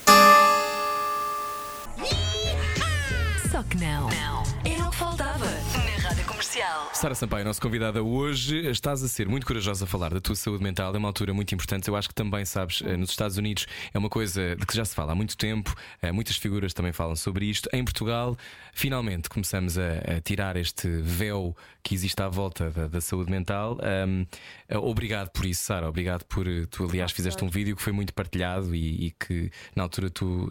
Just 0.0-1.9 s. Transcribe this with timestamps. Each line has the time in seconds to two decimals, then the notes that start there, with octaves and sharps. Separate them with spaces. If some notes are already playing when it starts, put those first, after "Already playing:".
0.07 D4 G#4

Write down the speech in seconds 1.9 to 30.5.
Só que não. Não. Era o que faltava Comercial. Sara Sampaio, nossa convidada hoje, estás a ser muito corajosa a falar da tua saúde mental, é uma altura muito importante. Eu acho que também, sabes, eh, nos Estados Unidos é uma coisa de que já se fala há muito tempo, eh, muitas figuras também falam sobre isto. Em Portugal, finalmente começamos a, a tirar este véu que existe à volta da, da saúde mental. Ahm, eh, obrigado por isso, Sara, obrigado por. Tu, aliás, fizeste um vídeo que foi muito partilhado e, e que na altura tu,